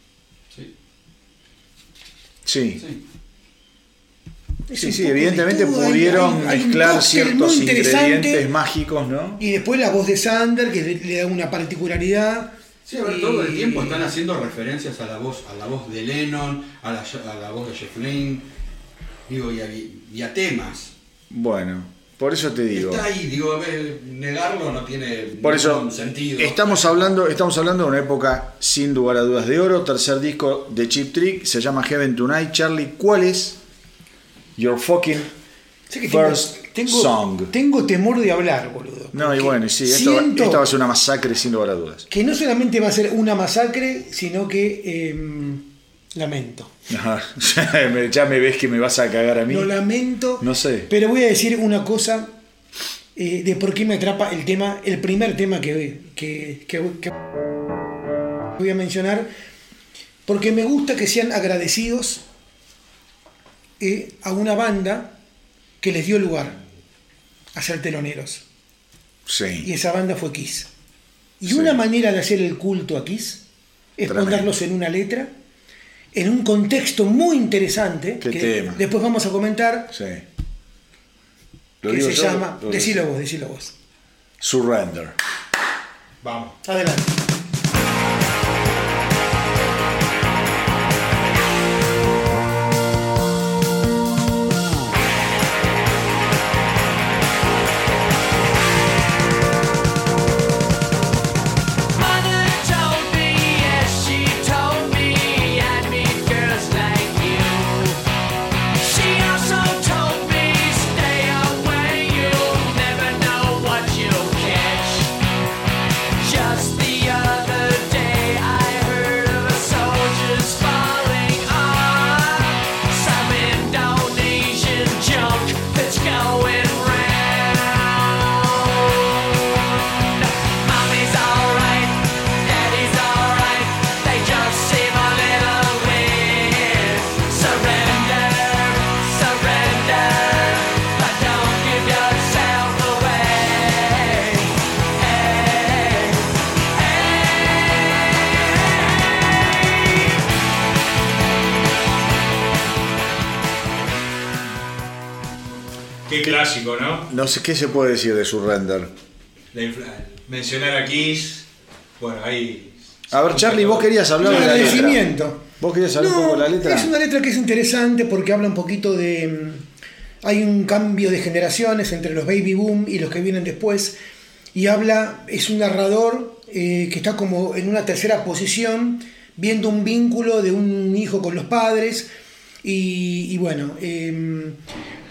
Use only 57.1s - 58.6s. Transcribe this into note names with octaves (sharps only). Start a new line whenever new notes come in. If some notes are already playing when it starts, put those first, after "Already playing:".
Already playing: E2 C#5
D3 A3 D4
E2 B4
D3 A3 D4
A2